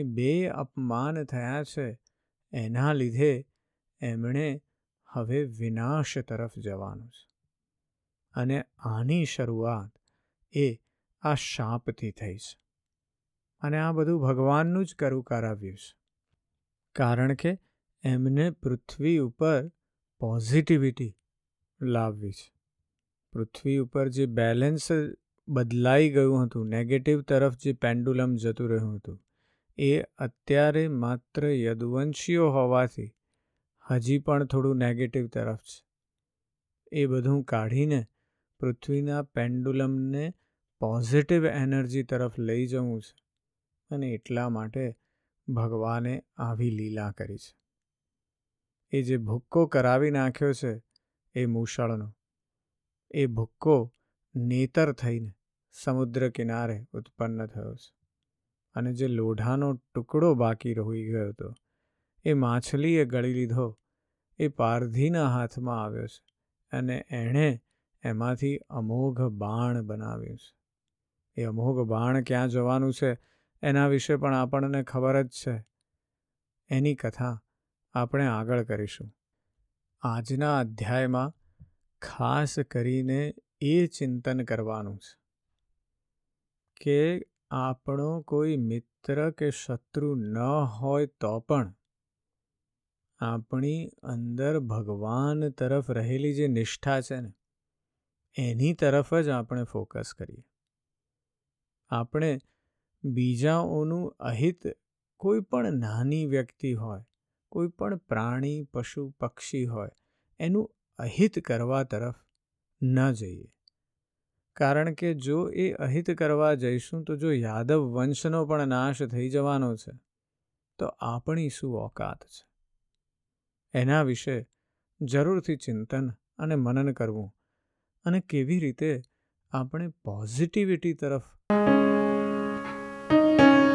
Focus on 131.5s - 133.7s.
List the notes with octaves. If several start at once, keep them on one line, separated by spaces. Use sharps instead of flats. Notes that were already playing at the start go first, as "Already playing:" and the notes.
Already playing: G#3
C#4
D#4
C#4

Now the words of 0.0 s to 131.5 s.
બે અપમાન થયા છે એના લીધે એમણે હવે વિનાશ તરફ જવાનું છે. અને આની શરૂઆત એ આ શાપથી થઈ છે. અને આ બધું ભગવાનનું જ કરું કરાવ્યું છે. કારણ કે એમને પૃથ્વી ઉપર પોઝિટિવિટી લાવવી છે. પૃથ્વી ઉપર જે બેલેન્સ બદલાઈ ગયું હતું. નેગેટિવ તરફ જે પેન્ડુલમ જતું રહ્યું હતું, એ અત્યારે માત્ર યદુવંશીઓ હોવાથી હજી પણ થોડું નેગેટિવ તરફ છે. એ બધું કાઢીને પૃથ્વીના પેન્ડુલમને પોઝિટિવ એનર્જી તરફ લઈ જવું છે અને એટલા માટે ભગવાને આવી લીલા કરી છે. એ જે ભૂક્કો કરાવી નાખ્યો છે, એ મૂષળનો એ ભૂક્કો નેતર થઈને સમુદ્ર કિનારે ઉત્પન્ન થયો છે. અને જે લોઢાનો ટુકડો બાકી રહી ગયો હતો, એ માછલીએ ગળી લીધો. એ પારધીના હાથમાં આવ્યો છે અને એણે એમાંથી અમોઘ બાણ બનાવ્યું છે. એ અમોઘ બાણ ક્યાં જવાનું છે, એના વિશે પણ આપણને ખબર જ છે. એની કથા આપણે આગળ કરીશું. આજના અધ્યાયમાં ખાસ કરીને એ ચિંતન કરવાનું છે કે આપણો કોઈ મિત્ર કે શત્રુ ન હોય તો પણ આપણી અંદર ભગવાન તરફ રહેલી જે નિષ્ઠા છે ને, એની તરફ જ આપણે ફોકસ કરીએ. આપણે બીજાઓનું અહિત કોઈ પણ નાની વ્યક્તિ હોય, કોઈ પણ પ્રાણી, પશુ, પક્ષી હોય, એનું અહિત કરવા તરફ ન જઈએ. કારણ કે જો એ અહિત કરવા જઈશું, તો જો યાદવ વંશનો પણ નાશ થઈ જવાનો છે, તો આપણી શું ઓકાત છે? એના વિશે જરૂરથી ચિંતન અને મનન કરવું અને કેવી રીતે આપણે પોઝિટિવિટી તરફ,